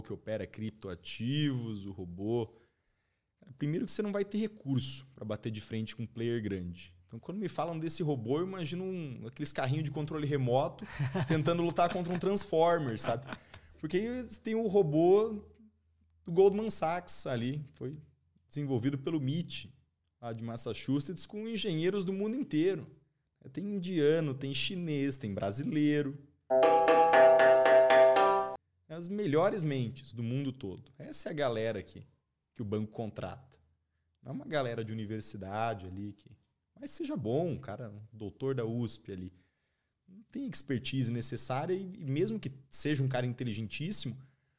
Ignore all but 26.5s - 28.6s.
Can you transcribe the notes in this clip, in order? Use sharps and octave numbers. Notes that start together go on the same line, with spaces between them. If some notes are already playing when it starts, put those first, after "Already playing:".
Already playing: C3
E3
E3
C3
C3
C3
C3
G3